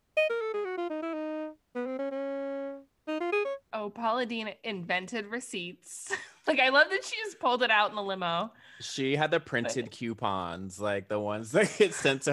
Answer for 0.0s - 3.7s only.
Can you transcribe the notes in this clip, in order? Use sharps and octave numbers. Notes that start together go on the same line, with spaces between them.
D#5
A#4
A4
G#4
F#4
F4
D#4
E4
D#4
B3
C4
C#4
C#4
D#4
F4
G#4
C#5